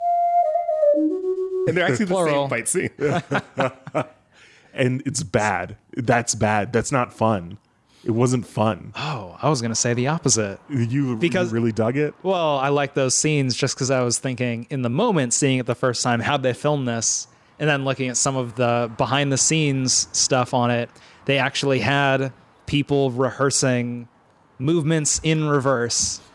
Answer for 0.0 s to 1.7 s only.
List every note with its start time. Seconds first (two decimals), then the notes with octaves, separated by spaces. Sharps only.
0.01 F5
0.44 D#5
0.54 F5
0.69 D#5
0.82 D5
0.95 D#4
1.09 F#4
1.22 F#4
1.36 F#4
1.50 F#4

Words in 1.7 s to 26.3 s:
And they're actually the Plural. same fight scene. and it's bad that's bad that's not fun it wasn't fun Oh, I was gonna say the opposite. you Because- you really dug it Well, I like those scenes just because I was thinking in the moment, seeing it the first time, how'd they film this? And then looking at some of the behind the scenes stuff on it, they actually had people rehearsing movements in reverse